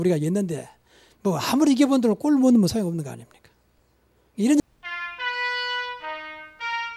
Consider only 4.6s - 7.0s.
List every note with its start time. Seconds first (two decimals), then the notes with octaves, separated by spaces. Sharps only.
4.83 F4
5.19 B4
6.01 D#4
6.60 A#4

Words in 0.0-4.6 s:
우리가 했는데 뭐 아무리 이겨본들 골못 넣으면 소용없는 거 아닙니까? 이런